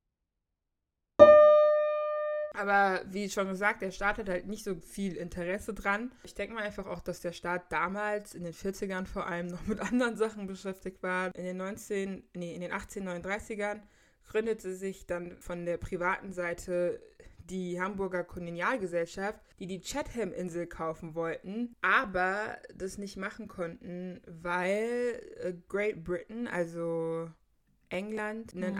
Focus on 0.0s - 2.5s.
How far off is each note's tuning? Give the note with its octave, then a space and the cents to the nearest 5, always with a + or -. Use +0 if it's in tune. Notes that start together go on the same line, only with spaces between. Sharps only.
D5 +40